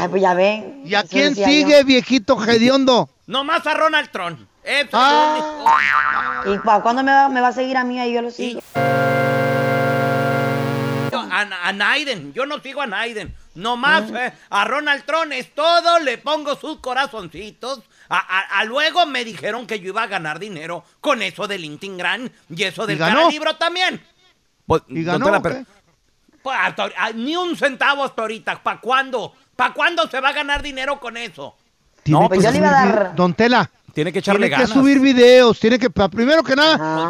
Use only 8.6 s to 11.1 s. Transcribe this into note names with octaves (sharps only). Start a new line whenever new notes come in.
A#2 C#3 C5 F5